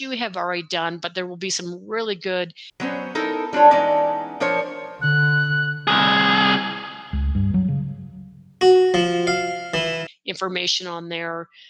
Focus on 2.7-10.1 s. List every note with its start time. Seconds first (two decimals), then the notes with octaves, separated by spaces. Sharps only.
2.80 F#3 B3 C#4 C5
3.15 D#4 E4 A4 A#4
3.53 G3 D4 F4 C#5
3.71 E3 G#3 B3 C#4 D#4 D5
4.40 F3 D4 A#4 C5 C#5
5.02 D3 F#6
5.87 C2 G#4
7.13 C#2
7.35 G2
7.54 F#3
7.68 C#3
8.61 F#4
8.94 F3
9.27 F5
9.74 E3